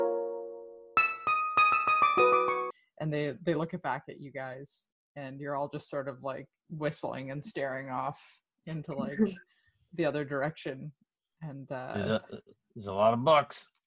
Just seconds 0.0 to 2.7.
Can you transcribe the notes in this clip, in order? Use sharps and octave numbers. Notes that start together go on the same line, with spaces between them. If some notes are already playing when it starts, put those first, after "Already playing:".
Already playing: F4 A#4 C#5
E6
D#6
D#6
E6
D#6
D6
F#4 B4 D#6
D6
C#6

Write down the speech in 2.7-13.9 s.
And they they look at back at you guys and you're all just sort of like whistling and staring off into like the other direction. And There's uh a, there's a lot of bucks.